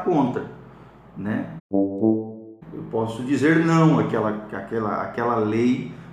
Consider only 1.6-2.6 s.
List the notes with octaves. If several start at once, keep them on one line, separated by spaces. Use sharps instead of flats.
G2
A2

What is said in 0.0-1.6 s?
contra, né?